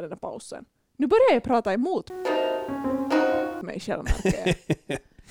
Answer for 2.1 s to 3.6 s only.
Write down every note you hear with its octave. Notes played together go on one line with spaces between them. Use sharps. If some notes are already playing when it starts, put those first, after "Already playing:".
Already playing: F#4
C3 F3 A#3 D#4
C#4
C4
C#4
F3 C4 D#4 F#4
F4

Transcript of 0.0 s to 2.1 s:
den där pausen. Nu börjar jag prata emot